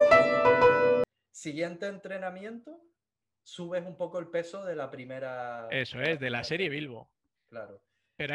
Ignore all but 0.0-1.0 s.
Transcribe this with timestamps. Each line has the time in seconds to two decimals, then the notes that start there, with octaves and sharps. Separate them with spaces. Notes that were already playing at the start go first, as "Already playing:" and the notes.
Already playing: D5
0.11 E5
0.45 B4
0.61 B4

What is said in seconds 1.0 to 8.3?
Siguiente entrenamiento, subes un poco el peso de la primera. Eso es, de la serie Bilbo. Claro. Pero